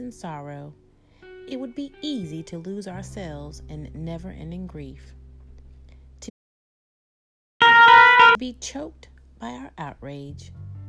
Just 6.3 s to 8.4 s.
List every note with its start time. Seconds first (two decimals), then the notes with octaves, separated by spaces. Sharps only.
7.62 A#4
7.88 B4
8.19 A#4